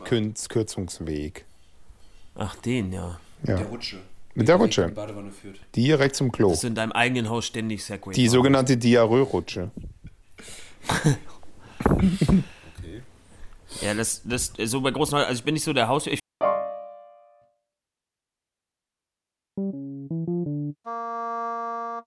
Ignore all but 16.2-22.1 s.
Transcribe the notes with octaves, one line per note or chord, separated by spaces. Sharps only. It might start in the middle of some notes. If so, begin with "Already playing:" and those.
D5 D#5 F5 C6 C#6
G3
C#3
E3
F3
D3
A#3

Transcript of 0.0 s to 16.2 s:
Abkürzungsweg. Ach, den, ja. Ja. der Rutsche. Mit der Rutsche. die Badewanne führt. Direkt zum Klo. Dass du in deinem eigenen Haus ständig Segway Die sogenannte Diarrhoe-Rutsche. Ja, das, das so bei großen Häusern, also ich bin nicht so der Haus, ich